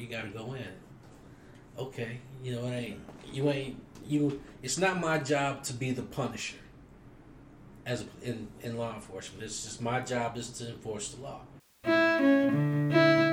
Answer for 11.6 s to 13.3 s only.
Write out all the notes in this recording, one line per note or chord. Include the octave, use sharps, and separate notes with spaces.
E4
C#4
D3
E4